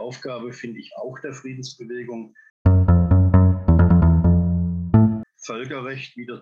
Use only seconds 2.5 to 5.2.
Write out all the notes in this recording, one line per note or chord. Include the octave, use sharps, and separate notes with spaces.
F#2
F2
F#2
F#2
E2
F2
F2
E2
F2
A2